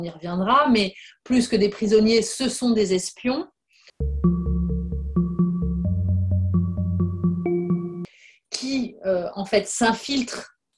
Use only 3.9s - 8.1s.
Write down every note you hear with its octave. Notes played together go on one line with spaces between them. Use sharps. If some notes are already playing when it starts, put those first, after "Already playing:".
C#2
F3
C#2
C#2
C#2
F3
F3
C#2
F#2
F#2
F#2
F3
F#2
F3
F3
F4
F3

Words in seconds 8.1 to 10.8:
qui en fait s'infiltrent